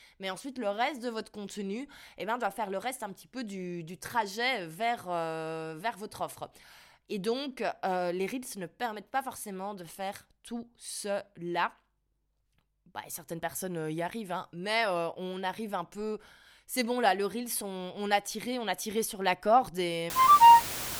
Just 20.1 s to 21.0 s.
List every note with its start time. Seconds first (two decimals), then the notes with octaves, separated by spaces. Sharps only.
20.16 C6
20.28 D6
20.40 A#5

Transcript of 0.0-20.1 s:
mais ensuite le reste de votre contenu, eh ben doit faire le reste un petit peu du, du trajet vers vers votre offre. Et donc, euh, les Reels ne permettent pas forcément de faire tout cela. Bah, certaines personnes euh, y arrivent, hein, mais euh, on arrive un peu... C'est bon, là, le Reels, on, a tiré, on a tiré sur la corde, et